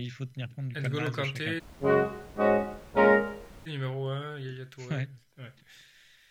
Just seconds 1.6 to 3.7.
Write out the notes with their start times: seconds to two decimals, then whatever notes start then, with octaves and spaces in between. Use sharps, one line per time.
1.82 F#2 C#3 G#3 F#4
2.38 G#2 G#3 C#4 F#4 D#5
2.95 A#2 G#3 C#4 A#4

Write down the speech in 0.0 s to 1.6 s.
il faut tenir compte du N'Golo. Kanté,